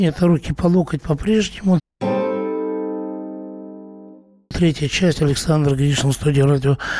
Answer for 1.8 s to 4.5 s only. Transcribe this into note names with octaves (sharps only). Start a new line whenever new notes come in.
G3 C4 D#4 A4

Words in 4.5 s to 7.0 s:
Третья часть. Александр Гришин, студия радио